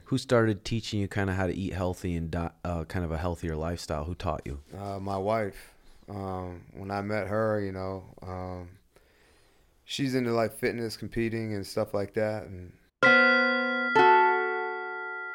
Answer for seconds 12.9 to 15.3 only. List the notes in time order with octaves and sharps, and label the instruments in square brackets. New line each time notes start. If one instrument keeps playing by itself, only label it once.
[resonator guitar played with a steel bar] B3 C5 [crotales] F6 B6
[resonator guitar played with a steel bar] F#4 A4